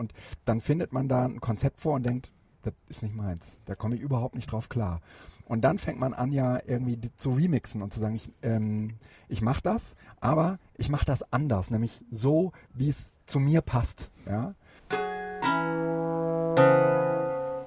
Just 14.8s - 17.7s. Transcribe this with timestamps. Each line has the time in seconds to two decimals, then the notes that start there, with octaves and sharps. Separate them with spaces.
14.90 F#3 G#4
15.42 E3 C#4 E4 A#5
16.57 C#3 B3 C5 A5 D#6